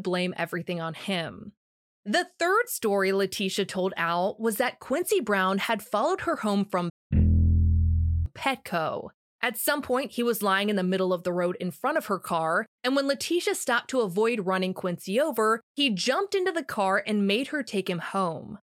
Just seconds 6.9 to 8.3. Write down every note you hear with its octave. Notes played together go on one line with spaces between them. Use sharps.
E1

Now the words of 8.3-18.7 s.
Petco. At some point, he was lying in the middle of the road in front of her car, and when Letecia stopped to avoid running Quincy over, he jumped into the car and made her take him home.